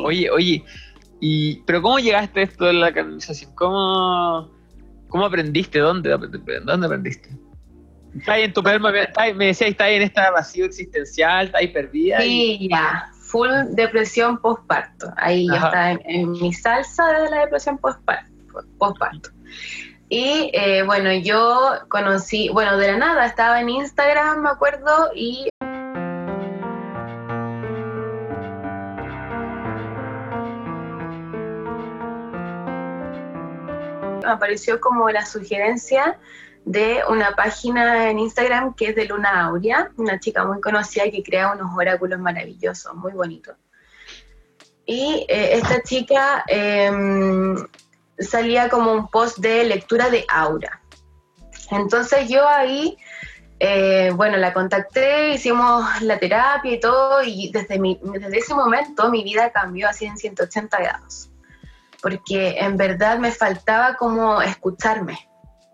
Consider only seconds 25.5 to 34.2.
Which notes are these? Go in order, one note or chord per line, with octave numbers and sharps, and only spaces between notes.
C4
F3
G3
A#3
A#2
A#2
A3
A3
G2
G2
C2
A#3
A2
C4
A#3
E3
E3
A3
A#3
A#3
F3
C4
D4
E3
D4
G3